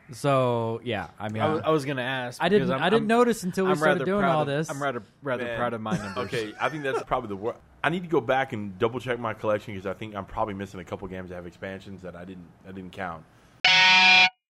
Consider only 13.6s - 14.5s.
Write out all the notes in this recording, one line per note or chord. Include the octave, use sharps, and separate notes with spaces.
F#5 A#5